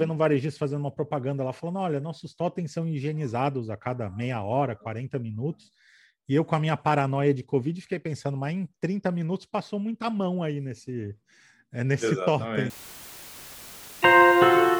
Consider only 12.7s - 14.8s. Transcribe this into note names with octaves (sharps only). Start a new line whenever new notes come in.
F4 C5 A#5
F#4 A4